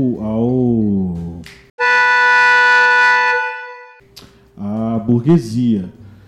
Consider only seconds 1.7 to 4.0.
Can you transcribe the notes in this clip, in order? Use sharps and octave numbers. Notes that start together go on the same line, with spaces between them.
B4 A5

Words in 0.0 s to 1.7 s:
ao